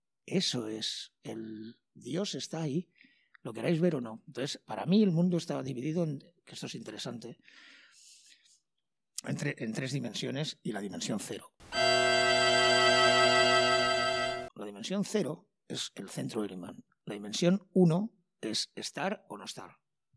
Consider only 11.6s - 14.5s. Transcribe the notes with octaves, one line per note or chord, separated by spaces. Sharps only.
B2 E5 F5 G6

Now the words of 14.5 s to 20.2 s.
La dimensión cero es el centro del imán. La dimensión uno es estar o no estar.